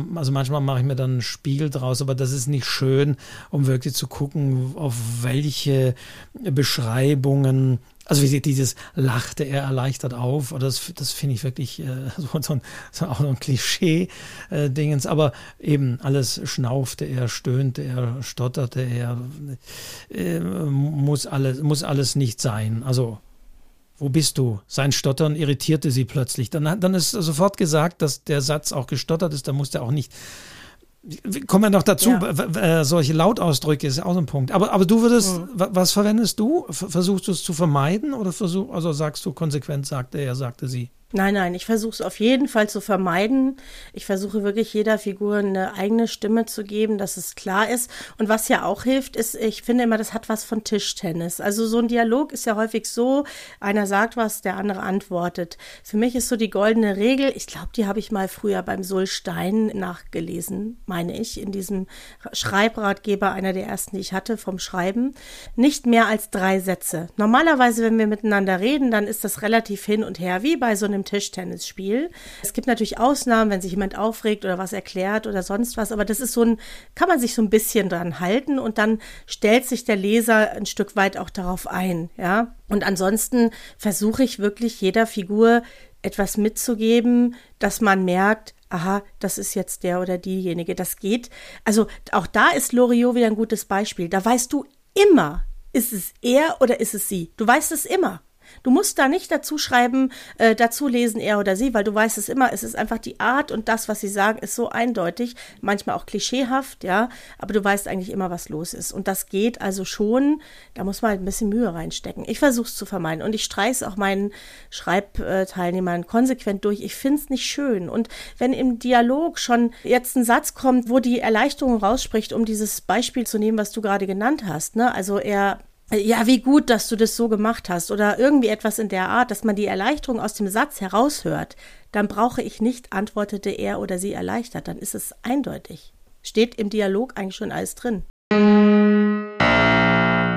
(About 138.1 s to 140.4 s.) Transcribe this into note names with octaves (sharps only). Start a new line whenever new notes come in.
G#3
A#1